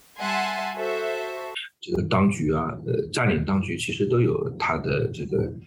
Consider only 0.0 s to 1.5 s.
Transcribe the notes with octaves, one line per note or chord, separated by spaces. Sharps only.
G3 E5 F#5 G#5 A5 C6
F#4 A4 C5 E5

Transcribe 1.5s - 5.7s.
这个当局啊，呃占领当局其实都有它的这个